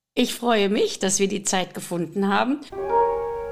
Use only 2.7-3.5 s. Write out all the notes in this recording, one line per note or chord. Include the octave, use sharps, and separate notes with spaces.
G4
C#5
G#5
A#4
C#5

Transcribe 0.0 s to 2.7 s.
Ich freue mich, dass wir die Zeit gefunden haben.